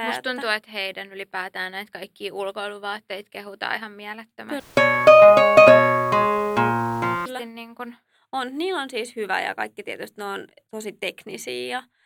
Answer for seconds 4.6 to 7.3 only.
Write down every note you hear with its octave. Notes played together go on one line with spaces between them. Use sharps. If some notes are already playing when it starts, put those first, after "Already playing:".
B2 C#5
D#5
G#3
C#5
D#5
B2 C#5
G#3
A#2
F3